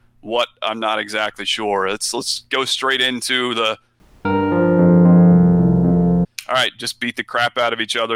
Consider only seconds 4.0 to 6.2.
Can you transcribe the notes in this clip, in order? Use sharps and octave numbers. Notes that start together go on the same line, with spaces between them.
G2 A#4
F3
F2
F2
C2
C2
F2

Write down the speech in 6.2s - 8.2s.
all right, just beat the crap out of each other.